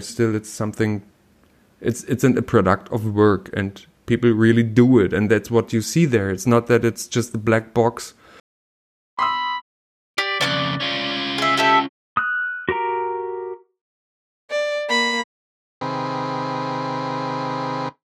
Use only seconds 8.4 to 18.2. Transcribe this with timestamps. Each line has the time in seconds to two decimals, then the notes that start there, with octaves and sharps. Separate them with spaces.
9.19 B5 C6 D#6 E6
10.18 G4 D5
10.41 F2 C#3 D5 D6 F#6
10.80 C#4 F4
11.38 G#4 E5
11.57 G4 A4 E5
12.17 D#6 F6 F#6
12.69 F#4 G4 A#4 A#5
14.51 D5
14.89 A#3 B5
15.81 C3 D#3 C4 G#4 B4